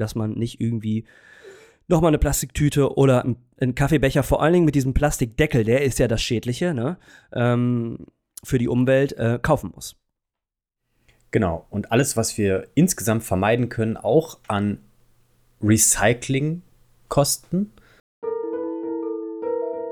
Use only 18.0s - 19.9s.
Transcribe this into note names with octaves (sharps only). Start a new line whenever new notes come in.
A4 A#4
E4
B4
E4
E4 A#4
A4
E4
A#4 B4
E5
A#4